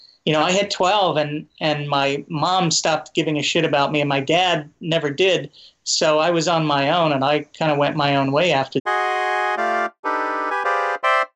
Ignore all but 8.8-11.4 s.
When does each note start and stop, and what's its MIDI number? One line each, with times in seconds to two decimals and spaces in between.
8.86 9.55 66
8.86 9.55 68
8.86 9.55 75
8.86 9.55 78
8.86 9.55 80
8.86 9.55 84
9.57 9.86 57
9.57 9.86 65
9.57 9.86 67
9.57 9.86 74
9.57 9.86 77
9.57 9.86 86
10.04 10.50 62
10.04 10.50 63
10.04 10.50 67
10.04 10.50 69
10.04 10.50 71
10.50 10.63 67
10.50 10.63 71
10.50 10.63 80
10.65 10.95 67
10.65 10.95 68
10.65 10.95 71
10.65 10.95 72
10.65 10.95 74
10.65 10.95 77
11.03 11.22 72
11.03 11.22 74
11.03 11.22 76
11.03 11.22 79
11.03 11.22 84